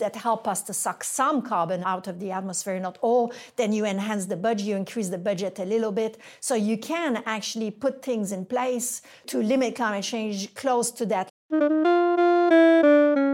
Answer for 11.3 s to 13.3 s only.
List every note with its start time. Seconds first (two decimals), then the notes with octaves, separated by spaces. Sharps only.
11.52 D#4
11.61 D4
11.69 D#4
11.84 F4
12.17 F4
12.50 E4
12.83 D4
13.16 C#4